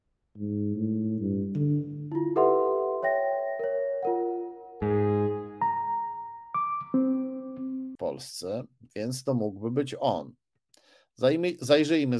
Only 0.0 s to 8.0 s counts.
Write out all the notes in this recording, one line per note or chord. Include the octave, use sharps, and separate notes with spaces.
G#2
A2
G2
D3
E4 F4
G4 A4 B4 E5 F#5 C6
C#5 E5 G5 A#6
A#4 C#5
F4 A#4 F#5
G#2 G#4
A#5
D6
C4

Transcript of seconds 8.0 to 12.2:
Polsce, więc to mógłby być on. Zajrzyjmy